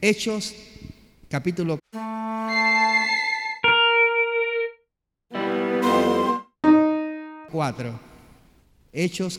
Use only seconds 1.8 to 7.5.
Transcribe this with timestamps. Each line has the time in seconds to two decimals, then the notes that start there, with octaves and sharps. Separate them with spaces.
1.93 A3
2.48 A5 C7
3.64 A#4
5.35 G3 B3 E4
5.83 F2 C6
6.64 D#4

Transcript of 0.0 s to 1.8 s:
Hechos capítulo